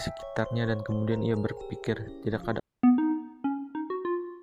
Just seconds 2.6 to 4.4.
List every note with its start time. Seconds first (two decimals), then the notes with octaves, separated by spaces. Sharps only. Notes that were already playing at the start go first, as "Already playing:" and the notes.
2.83 B3
2.98 D#4
3.44 C#4
3.75 D#4
3.90 F#4
4.05 F4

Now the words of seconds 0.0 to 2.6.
sekitarnya dan kemudian ia berpikir tidak ada